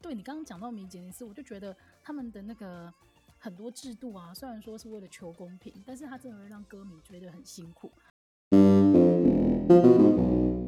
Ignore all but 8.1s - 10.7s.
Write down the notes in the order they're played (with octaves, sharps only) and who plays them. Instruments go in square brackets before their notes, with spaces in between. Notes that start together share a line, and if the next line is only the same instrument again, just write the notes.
[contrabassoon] G2
F2
E1
F3
B2
G#2
B1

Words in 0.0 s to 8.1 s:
对，你刚刚讲到米杰尼斯，我就觉得他们的那个很多制度啊，虽然说是为了求公平，但是他真的会让歌迷追得很辛苦。